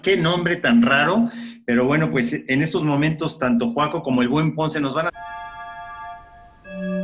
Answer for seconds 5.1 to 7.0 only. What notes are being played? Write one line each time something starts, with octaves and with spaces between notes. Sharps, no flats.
F5 A5 D6 G#6
F#3 D5 G#6 E7